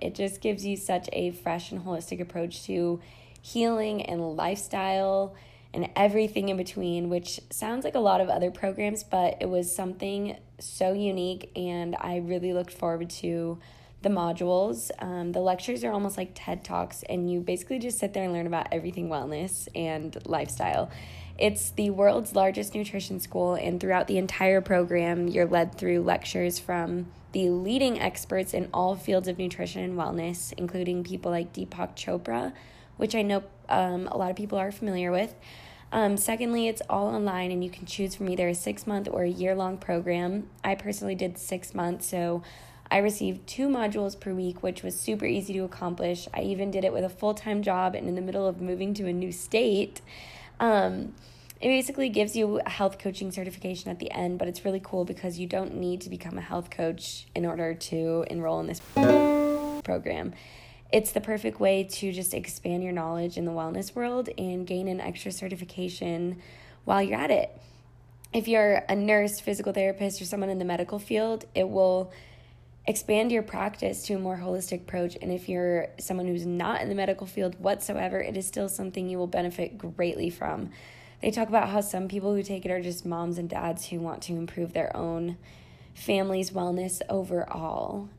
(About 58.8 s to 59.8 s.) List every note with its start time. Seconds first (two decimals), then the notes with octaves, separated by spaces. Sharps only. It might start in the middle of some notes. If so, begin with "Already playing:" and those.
58.96 C#4
59.03 B2
59.09 D4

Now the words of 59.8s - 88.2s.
program it's the perfect way to just expand your knowledge in the wellness world and gain an extra certification while you're at it. If you're a nurse, physical therapist, or someone in the medical field, it will expand your practice to a more holistic approach. And if you're someone who's not in the medical field whatsoever, it is still something you will benefit greatly from. They talk about how some people who take it are just moms and dads who want to improve their own family's wellness overall.